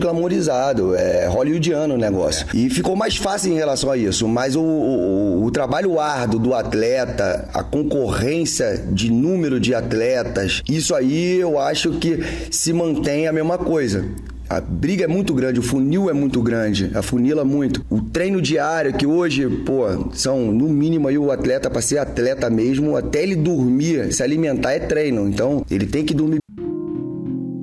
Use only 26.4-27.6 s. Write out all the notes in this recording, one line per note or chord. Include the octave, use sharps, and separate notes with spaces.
G#3
F4
D#3 D#4
G#3
D#4
C3 C#4
F3 G#3
C3 C4
F3 G#3